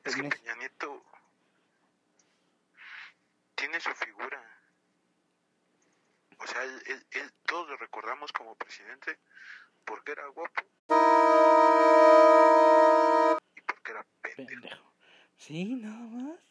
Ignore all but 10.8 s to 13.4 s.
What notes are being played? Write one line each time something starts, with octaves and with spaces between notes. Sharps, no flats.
D#4 E4 A#4 D#5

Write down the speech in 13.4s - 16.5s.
y porque era pendejo. pendejo. Sí, nada más.